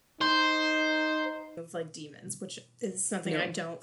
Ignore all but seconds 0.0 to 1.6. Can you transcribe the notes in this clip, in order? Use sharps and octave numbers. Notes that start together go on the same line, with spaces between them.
D#4 C5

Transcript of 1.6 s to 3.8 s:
of like demons, which is something I don't